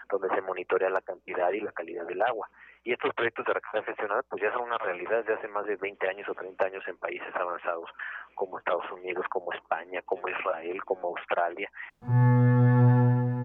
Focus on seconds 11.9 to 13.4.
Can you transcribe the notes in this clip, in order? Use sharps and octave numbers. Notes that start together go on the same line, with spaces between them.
B2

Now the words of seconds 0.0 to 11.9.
donde se monitorea la cantidad y la calidad del agua. Y estos proyectos de recarga gestionada pues ya son una realidad desde hace más de 20 años o 30 años en países avanzados como Estados Unidos, como España, como Israel, como Australia